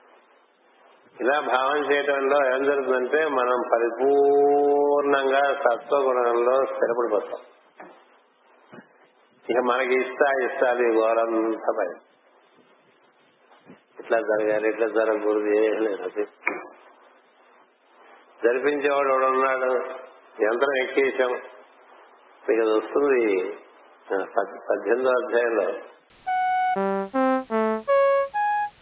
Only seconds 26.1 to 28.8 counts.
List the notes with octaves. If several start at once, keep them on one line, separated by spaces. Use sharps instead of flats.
F#5
G3
C4
A3
C#5
G#5